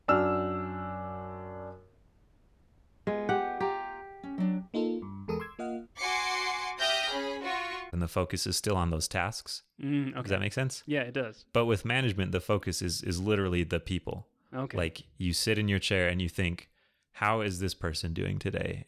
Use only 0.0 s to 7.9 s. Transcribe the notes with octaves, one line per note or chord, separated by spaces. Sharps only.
F#2 D4 F#4 E6 F6
G#3 B3 F4
G4 F#5 G5
F4 G4 G5 A#5
C#4
F#3 D4
A#3 D#4 F4 A4
G2
E2 G#3 A4 A#4 D#6
C6 D6 E6 G#6
A#3 F4 D#5 F5 F#5
F#4 G#5 C6 D6 C7 C#7
G4 E5 D#6 F6 G6 A#6
C#4 G#4 B5
F4 F#4 C#6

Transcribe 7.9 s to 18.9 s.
And the focus is still on those tasks. Mm, Does that make sense? yeah, it does. But with management, the focus is is literally the people. Okay. Like you sit in your chair and you think, how is this person doing today?